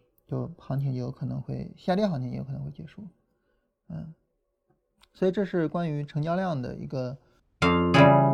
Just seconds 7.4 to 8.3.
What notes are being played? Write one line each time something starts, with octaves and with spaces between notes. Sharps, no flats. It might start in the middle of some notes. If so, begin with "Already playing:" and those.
F2 F5
C#3 E3 G3 G#4